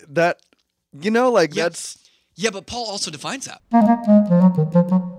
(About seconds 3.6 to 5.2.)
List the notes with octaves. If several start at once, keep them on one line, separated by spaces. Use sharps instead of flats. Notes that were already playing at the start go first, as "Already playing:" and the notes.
A#3
G#3
A#3
G#3
F3
F#3
D#3
F3
F#3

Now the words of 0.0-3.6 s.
that you know like Yeah. that's Yeah, but Paul also defines that,